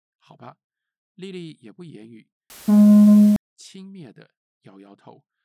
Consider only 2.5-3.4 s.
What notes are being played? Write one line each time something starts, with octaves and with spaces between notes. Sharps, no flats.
G#3
G#3